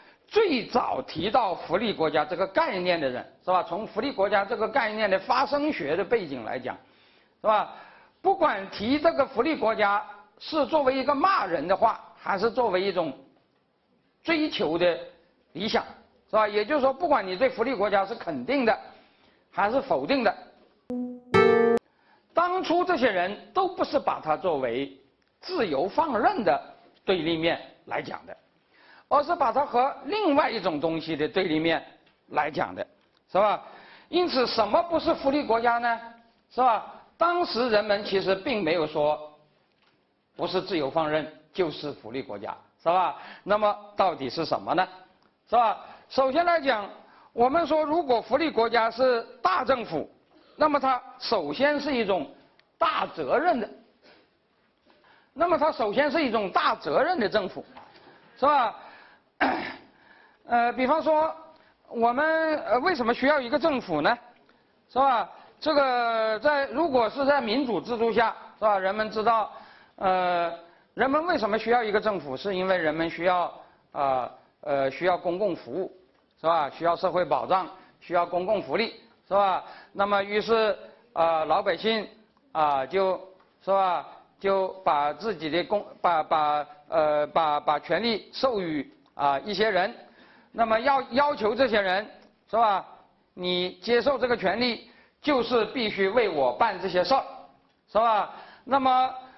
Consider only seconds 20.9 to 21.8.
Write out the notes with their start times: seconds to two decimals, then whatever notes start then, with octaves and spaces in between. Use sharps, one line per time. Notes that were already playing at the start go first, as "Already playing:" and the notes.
Already playing: B3
21.34 A#3 G4 A4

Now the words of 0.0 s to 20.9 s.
最早提到福利国家这个概念的人，是吧？从福利国家这个概念的发生学的背景来讲，是吧？不管提这个福利国家是作为一个骂人的话，还是作为一种追求的理想，是吧？也就是说，不管你对福利国家是肯定的，还是否定的，